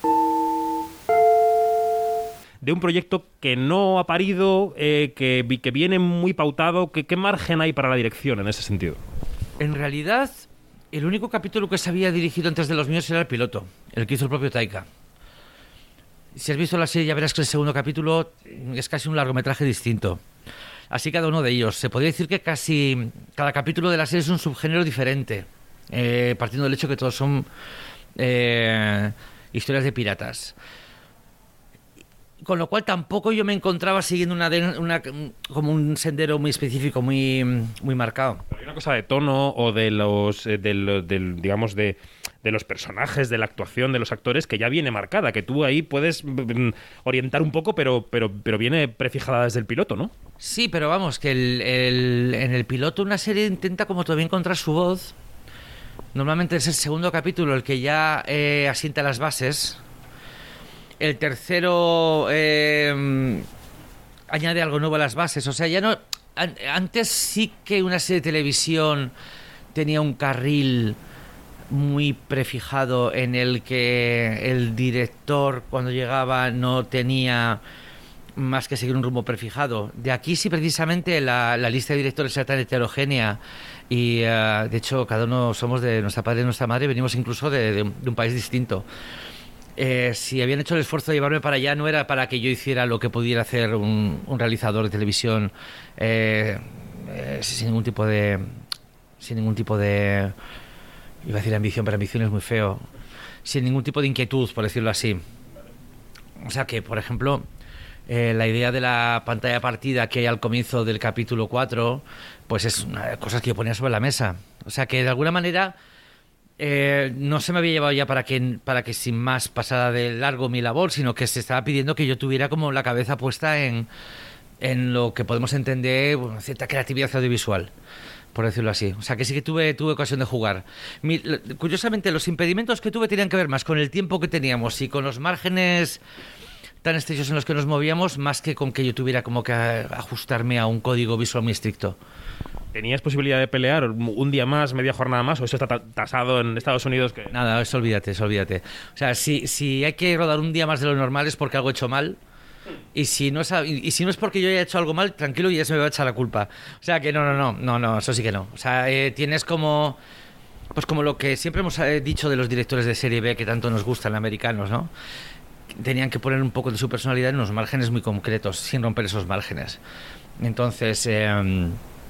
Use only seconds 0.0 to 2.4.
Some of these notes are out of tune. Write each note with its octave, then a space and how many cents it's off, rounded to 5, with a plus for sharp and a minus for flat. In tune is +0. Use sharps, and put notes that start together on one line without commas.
E4 -35 A#4 +5 A5 +10
A4 +0 F5 -10